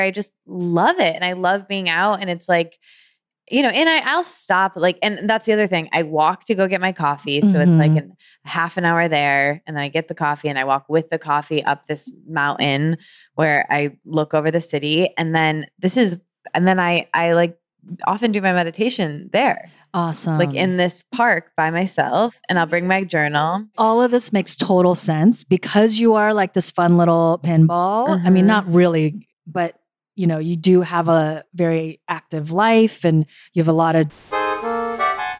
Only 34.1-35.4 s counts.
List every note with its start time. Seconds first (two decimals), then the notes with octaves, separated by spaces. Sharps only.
34.32 D#4 G#4 A4 C5 C6 D#6
34.63 A#3 A4
34.99 G4 D5 E5 F#5 C#6
35.18 F#5 G#5 A5 C6